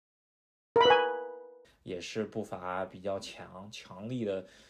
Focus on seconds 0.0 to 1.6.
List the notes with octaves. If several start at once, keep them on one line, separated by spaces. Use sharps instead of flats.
A#4 B4 G#5 B5